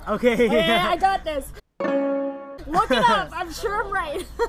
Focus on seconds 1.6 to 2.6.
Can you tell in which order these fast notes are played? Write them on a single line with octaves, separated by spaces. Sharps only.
C#5 D4 C#4